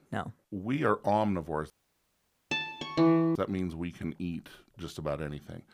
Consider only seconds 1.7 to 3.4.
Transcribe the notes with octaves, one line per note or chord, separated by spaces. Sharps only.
A5
C#6
E3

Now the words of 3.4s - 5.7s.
That means we can eat just about anything.